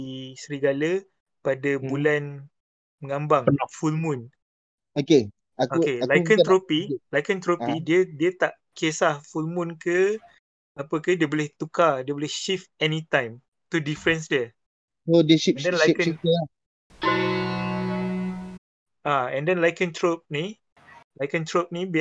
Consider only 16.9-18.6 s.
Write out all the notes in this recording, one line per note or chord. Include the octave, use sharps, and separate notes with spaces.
B2 F#3 E4 F#4 C5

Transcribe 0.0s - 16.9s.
serigala pada hmm. bulan mengambang, full moon. Okay. Aku, okay, aku lycanthropy, lycanthropy ha? dia dia tak kisah full moon ke apa ke dia boleh tukar, dia boleh shift anytime. Tu difference dia. Oh, dia shift shift shift. Lah.